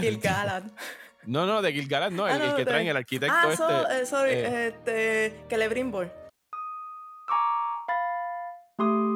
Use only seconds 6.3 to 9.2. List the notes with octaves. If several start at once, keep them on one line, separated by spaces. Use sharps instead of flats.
D#6
G#5 A#5 C#6 D6 E6
F5 B5 A6
A3 G4 C6 D#6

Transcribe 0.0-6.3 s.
Gil-galad. No, no, de Gil-galad no, el, ah, que traen el arquitecto ah, este. Eh, sorry, eh, este. Celebrimbor.